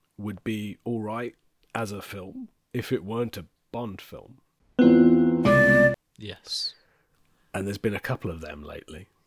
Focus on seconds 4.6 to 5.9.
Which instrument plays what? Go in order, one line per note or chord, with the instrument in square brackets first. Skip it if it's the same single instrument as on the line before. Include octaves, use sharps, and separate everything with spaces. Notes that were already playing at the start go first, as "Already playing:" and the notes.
[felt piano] E2 C4 [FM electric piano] B3 F4
[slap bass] C2 C#3 G#3 [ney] D5 [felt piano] D6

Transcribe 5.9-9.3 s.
Yes. And there's been a couple of them lately.